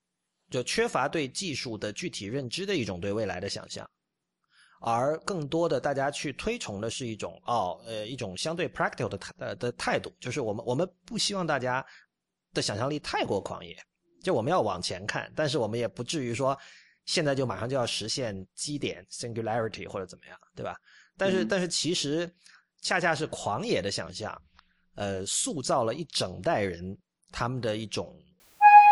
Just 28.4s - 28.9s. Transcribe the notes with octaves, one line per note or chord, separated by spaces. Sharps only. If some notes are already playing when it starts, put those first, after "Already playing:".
G#5